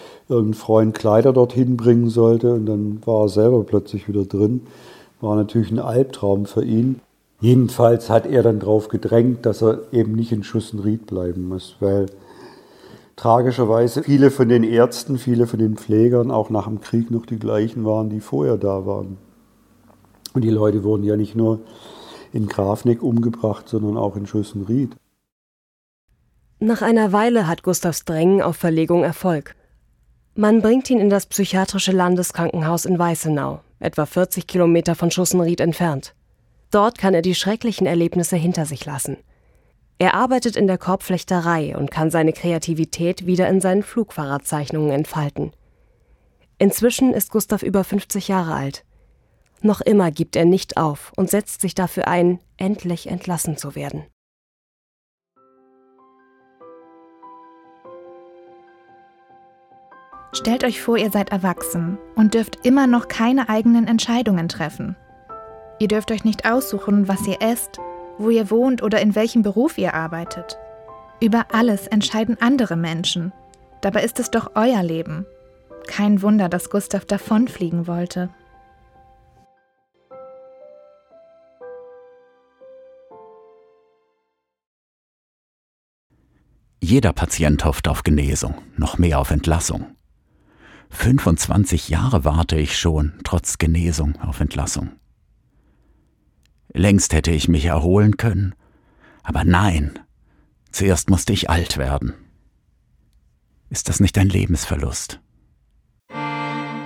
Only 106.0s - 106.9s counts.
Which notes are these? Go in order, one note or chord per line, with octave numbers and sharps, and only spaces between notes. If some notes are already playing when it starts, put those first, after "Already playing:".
D3 A#3 D4 C5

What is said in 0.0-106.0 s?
irgendeinen Freund Kleider dorthin bringen sollte. Und dann war er selber plötzlich wieder drin. War natürlich ein Albtraum für ihn. Jedenfalls hat er dann darauf gedrängt, dass er eben nicht in Schussenried bleiben muss, weil tragischerweise viele von den Ärzten, viele von den Pflegern auch nach dem Krieg noch die gleichen waren, die vorher da waren. Und die Leute wurden ja nicht nur in Grafneck umgebracht, sondern auch in Schussenried. Nach einer Weile hat Gustavs Drängen auf Verlegung Erfolg. Man bringt ihn in das psychiatrische Landeskrankenhaus in Weißenau, etwa 40 Kilometer von Schussenried entfernt. Dort kann er die schrecklichen Erlebnisse hinter sich lassen. Er arbeitet in der Korbflechterei und kann seine Kreativität wieder in seinen Flugfahrradzeichnungen entfalten. Inzwischen ist Gustav über 50 Jahre alt. Noch immer gibt er nicht auf und setzt sich dafür ein, endlich entlassen zu werden. Stellt euch vor, ihr seid erwachsen und dürft immer noch keine eigenen Entscheidungen treffen. Ihr dürft euch nicht aussuchen, was ihr esst, wo ihr wohnt oder in welchem Beruf ihr arbeitet. Über alles entscheiden andere Menschen. Dabei ist es doch euer Leben. Kein Wunder, dass Gustav davonfliegen wollte. Jeder Patient hofft auf Genesung, noch mehr auf Entlassung. 25 Jahre warte ich schon, trotz Genesung, auf Entlassung. Längst hätte ich mich erholen können. Aber nein, Zuerst musste ich alt werden. Ist das nicht ein Lebensverlust?